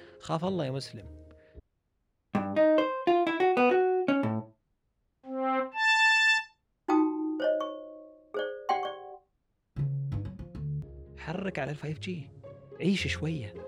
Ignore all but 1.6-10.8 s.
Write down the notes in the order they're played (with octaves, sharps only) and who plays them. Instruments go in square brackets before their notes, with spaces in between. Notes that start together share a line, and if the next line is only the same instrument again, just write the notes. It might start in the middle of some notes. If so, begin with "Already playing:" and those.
[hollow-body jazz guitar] G2
D#4
C5
F4
E4
F#4
B3
F#4
C#4
A2
[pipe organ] C4
A5
[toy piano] D#4 F4 F#4 G5 A5 D#6
C5 C#5 D#5
C#6
G#4 C5 D5
G4 D5 F#5 G5 C6
D5 C#6
[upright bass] C#3 E3
G2 D#4
F#3
F3
D2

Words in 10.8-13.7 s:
حرك على ال 5 G عيش شوية.